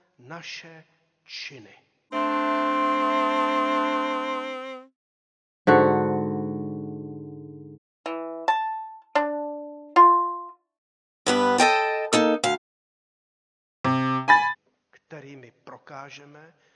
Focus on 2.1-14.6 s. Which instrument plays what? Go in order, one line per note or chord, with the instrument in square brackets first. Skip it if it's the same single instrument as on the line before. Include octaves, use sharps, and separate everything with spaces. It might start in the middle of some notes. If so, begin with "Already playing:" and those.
[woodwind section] A3 D4 [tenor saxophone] C4 [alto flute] C6
[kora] G#2 D3 F#4
[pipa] E3
A5
D4
F4
[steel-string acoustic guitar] G2 B3 B4
A4 D#5 G5 A5
A#3 D#4 A4
D2 F5
[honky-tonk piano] C3
G#5 B5 A6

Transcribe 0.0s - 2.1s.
naše činy,